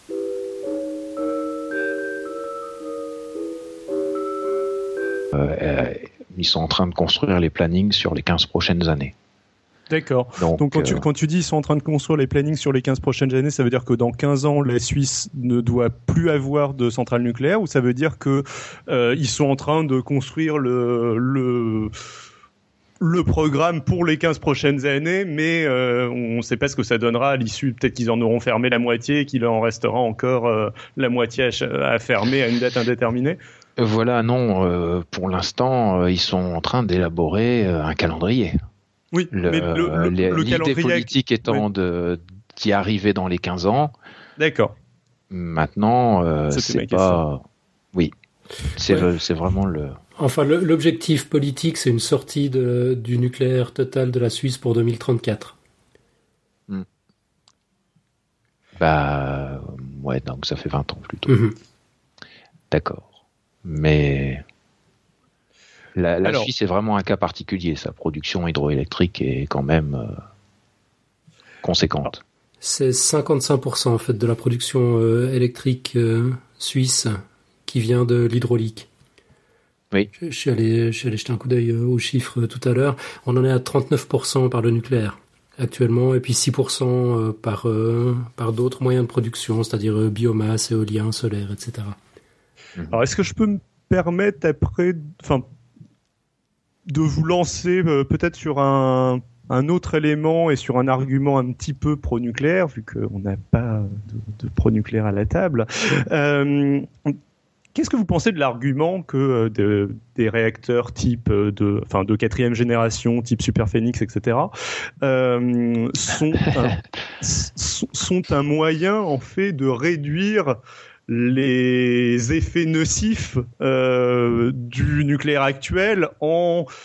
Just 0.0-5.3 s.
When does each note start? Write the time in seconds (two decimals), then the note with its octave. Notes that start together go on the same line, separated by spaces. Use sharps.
0.09 E4 G4 B4
0.63 D#4 G#4 C#5
1.17 D#4 A#4 C#5 E6
1.71 D#4 G4 A#4 C#5 G6
1.98 G6
2.25 E4 A#4 C#5 E6
2.44 E6
2.62 D#6
2.80 D#4 A#4 C#5
3.34 E4 G#4 B4
3.88 D#4 G4 C#5
4.15 E6
4.42 G4 C#5
4.96 E4 G4 B4 G6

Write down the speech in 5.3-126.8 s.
ils sont en train de construire les plannings sur les 15 prochaines années. D'accord. Donc, quand, tu, euh, quand tu dis ils sont en train de construire les plannings sur les 15 prochaines années, ça veut dire que dans 15 ans, la Suisse ne doit plus avoir de centrale nucléaire ou ça veut dire que euh, ils sont en train de construire le, le le programme pour les 15 prochaines années, mais euh, on ne sait pas ce que ça donnera à l'issue. Peut-être qu'ils en auront fermé la moitié et qu'il en restera encore la moitié à, fermer à une date indéterminée. Voilà, non, euh, pour l'instant, euh, ils sont en train d'élaborer euh, un calendrier. Oui, l'idée politique étant d'y arriver dans les 15 ans. D'accord. Maintenant, c'est pas. Oui, c'est vraiment le. Enfin, l'objectif politique, c'est une sortie du nucléaire total de la Suisse pour 2034. Hmm. Bah, ouais, donc ça fait 20 ans plutôt. Mhm. D'accord. Mais la, la Suisse est vraiment un cas particulier. Sa production hydroélectrique est quand même euh, conséquente. C'est 55% en fait de la production euh, électrique euh, suisse qui vient de l'hydraulique. Oui. Je, suis allé, je suis allé jeter un coup d'œil aux chiffres tout à l'heure. On en est à 39% par le nucléaire actuellement, et puis 6% par, par d'autres moyens de production, c'est-à-dire biomasse, éolien, solaire, etc. Mhm. Alors, est-ce que je peux me permettre après, enfin, de vous lancer euh, peut-être sur un, un autre élément et sur un argument un petit peu pro-nucléaire, vu qu'on n'a pas de, de pro-nucléaire à la table. Euh, Qu'est-ce que vous pensez de l'argument que euh, des réacteurs type de, enfin de quatrième génération, type Super Phoenix, etc., sont, un, sont un moyen en fait de réduire les effets nocifs euh, du nucléaire actuel en